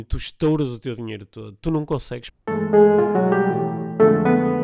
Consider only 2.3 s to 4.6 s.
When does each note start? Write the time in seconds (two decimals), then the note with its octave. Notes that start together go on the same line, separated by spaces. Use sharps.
2.48 G2 E3 G#3 A3 A4
2.73 G#3 G#4
2.98 B2 G#3 F4
3.15 F#3 F#4
3.32 G3 G4
3.49 A2 E3 A3
4.00 F2 D3 F3 G#3 A3 A4
4.25 B3 B4